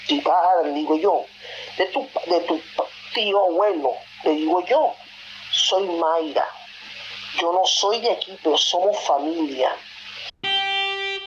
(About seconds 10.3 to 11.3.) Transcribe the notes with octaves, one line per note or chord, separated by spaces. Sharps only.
G4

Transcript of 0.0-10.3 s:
padre, de tu, de tío abuelo, le digo yo, soy Mayra yo no soy de aquí, pero somos familia.